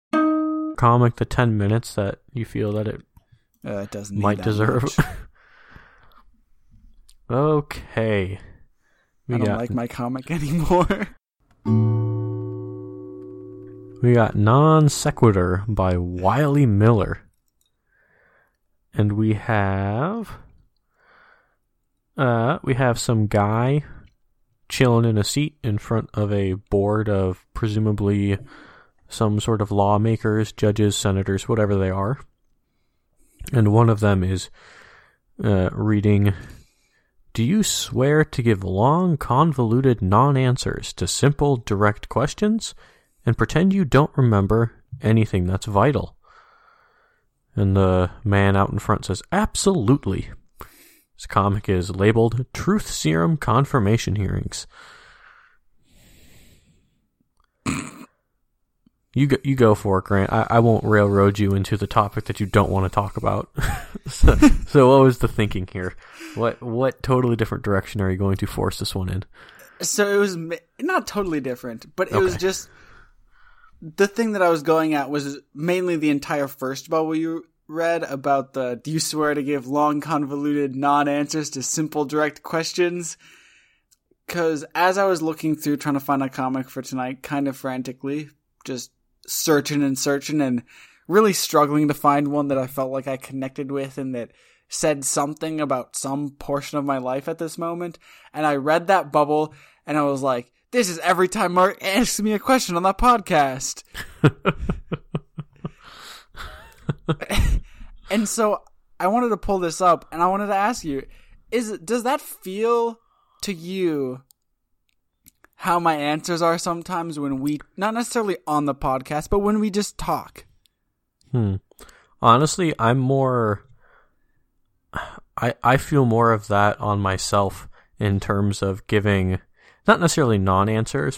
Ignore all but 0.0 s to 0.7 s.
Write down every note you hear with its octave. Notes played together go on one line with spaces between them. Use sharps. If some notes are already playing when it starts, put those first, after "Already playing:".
D#4